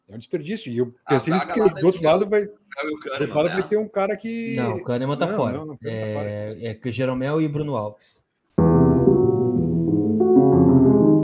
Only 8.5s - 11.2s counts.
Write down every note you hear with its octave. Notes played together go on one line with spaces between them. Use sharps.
E2
C3
C#2
F#3
A#2
B2
E2
E3
G#2
A3
F#4
C#3
F2
C3
G#3
D#3